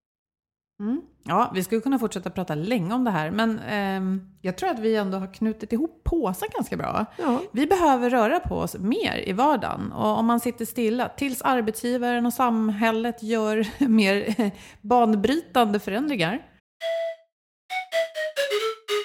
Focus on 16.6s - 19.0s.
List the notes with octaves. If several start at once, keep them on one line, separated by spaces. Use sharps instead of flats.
E5
F#5
E5
D#5
C#5
G#4
A4
G#4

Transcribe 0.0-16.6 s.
mm. Ja, vi skulle kunna fortsätta prata länge om det här, men eh, jag tror att vi ändå har knutit ihop påsen ganska bra. Ja. Vi behöver röra på oss mer i vardagen. Och om man sitter stilla tills arbetsgivaren och samhället gör mer banbrytande förändringar,